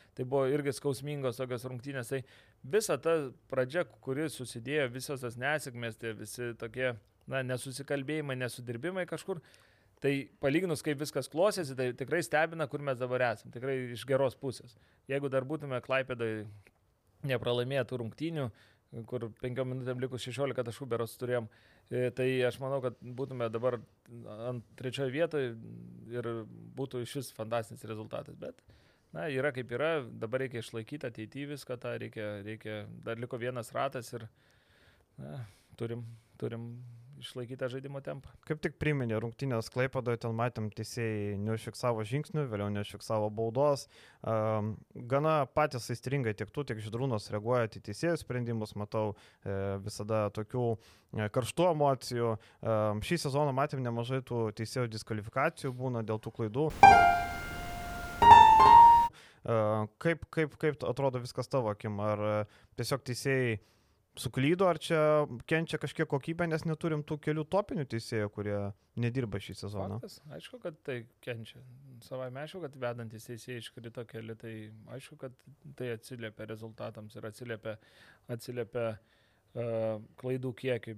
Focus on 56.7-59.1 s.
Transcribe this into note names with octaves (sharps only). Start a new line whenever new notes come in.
G5
F5
A#5
A5
C6
A#5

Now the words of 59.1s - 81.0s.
Uh, kaip, kaip, kaip atrodo viskas tavo akim? Ar uh, tiesiog teisėjai suklydo, ar čia kenčia kažkiek kokybė, nes neturim tų kelių topinių teisėjų, kurie nedirba šį sezoną. Faktas, aišku, kad tai kenčia. Savai aišku, kad vedantys teisėjai iškrito keli, tai aišku, kad tai atsiliepia rezultatams ir atsiliepia, atsiliepia uh, klaidų kiekiui.